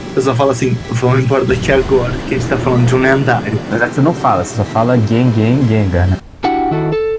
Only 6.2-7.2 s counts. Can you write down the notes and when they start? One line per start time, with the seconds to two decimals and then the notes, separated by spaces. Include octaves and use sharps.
6.44 D4 E4 F#4 G4 F#5
6.71 D#3 E4 F#4 A4
6.92 A4